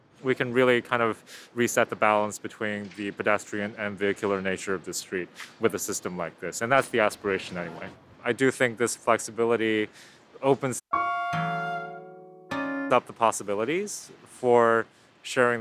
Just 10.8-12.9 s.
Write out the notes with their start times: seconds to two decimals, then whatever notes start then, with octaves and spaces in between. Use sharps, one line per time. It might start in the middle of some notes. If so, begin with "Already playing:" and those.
10.93 F5 C#6
11.33 E3 F#3 A3
12.51 C#4 D#4 F4 D5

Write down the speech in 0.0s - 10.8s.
we can really kind of reset the balance between the pedestrian and vehicular nature of the street with a system like this. And that's the aspiration anyway. I do think this flexibility opens